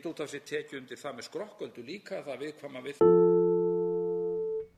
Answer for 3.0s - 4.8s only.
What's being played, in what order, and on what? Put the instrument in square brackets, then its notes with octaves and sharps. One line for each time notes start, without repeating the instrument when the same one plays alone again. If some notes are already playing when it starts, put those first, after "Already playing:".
[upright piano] F3 [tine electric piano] A4